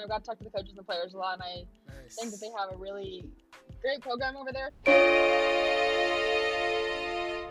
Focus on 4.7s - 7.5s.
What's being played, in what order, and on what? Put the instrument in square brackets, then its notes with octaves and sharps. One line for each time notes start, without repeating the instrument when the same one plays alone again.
[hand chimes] D4 C#5 D7 [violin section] F4 A4 D#5